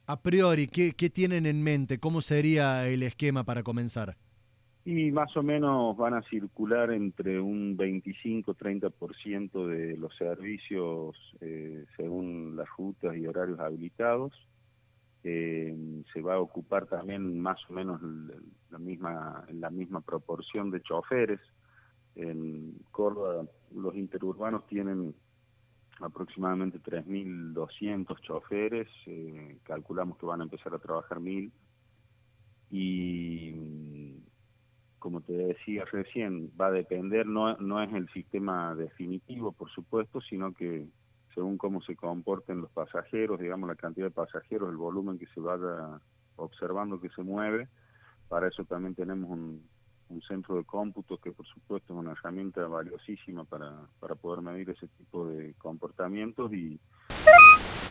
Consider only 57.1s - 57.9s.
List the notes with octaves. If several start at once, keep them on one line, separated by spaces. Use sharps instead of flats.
D#5
F5
D#6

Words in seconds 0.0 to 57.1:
A priori, ¿qué, qué tienen en mente? ¿Cómo sería el esquema para comenzar? Y más o menos van a circular entre un 25-30% de los servicios eh, según las rutas y horarios habilitados. Eh, se va a ocupar también más o menos la misma, la misma proporción de choferes. En Córdoba los interurbanos tienen aproximadamente 3.200 choferes, eh, calculamos que van a empezar a trabajar 1.000 y como te decía recién, va a depender, no, no es el sistema definitivo por supuesto, sino que según cómo se comporten los pasajeros, digamos la cantidad de pasajeros, el volumen que se vaya observando que se mueve, para eso también tenemos un, un centro de cómputo que por supuesto es una herramienta valiosísima para, para poder medir ese tipo de comportamientos y